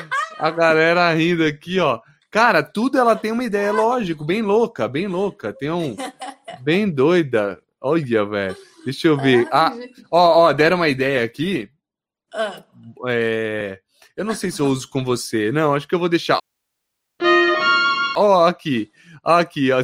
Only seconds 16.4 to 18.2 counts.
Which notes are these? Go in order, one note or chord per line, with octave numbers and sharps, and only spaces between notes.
F4 D#5
C#6 F6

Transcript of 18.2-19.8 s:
Ó, oh, aqui. Ó, aqui, ó.